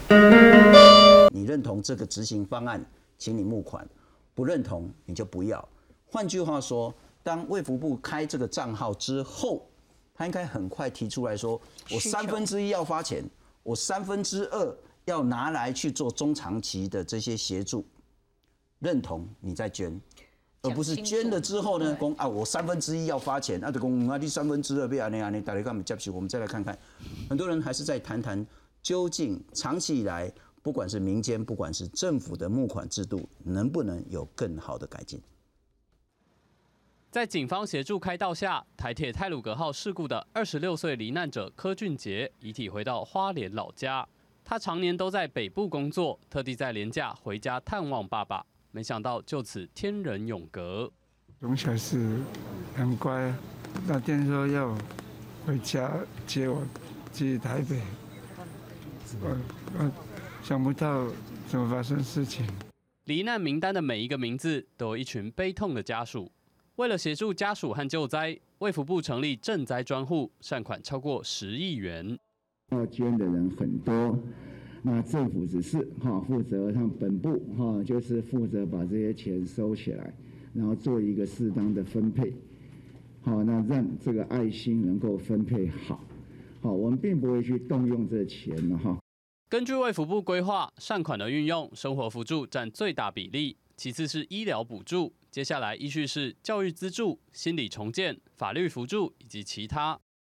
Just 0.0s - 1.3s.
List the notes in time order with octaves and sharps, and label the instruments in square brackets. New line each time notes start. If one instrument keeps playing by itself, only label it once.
[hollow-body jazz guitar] G#3
A#3
G#3
[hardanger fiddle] D5